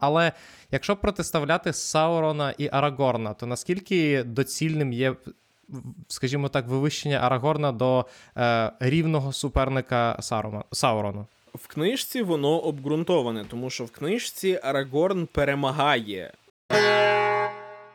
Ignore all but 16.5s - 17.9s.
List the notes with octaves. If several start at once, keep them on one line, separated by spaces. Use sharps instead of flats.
B2 G#3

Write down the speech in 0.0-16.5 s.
Але якщо протиставляти Саурона і Арагорна, то наскільки доцільним є. Скажімо так, вивищення Арагорна до е, рівного суперника Сарума, Саурона. В книжці воно обґрунтоване, тому що в книжці Арагорн перемагає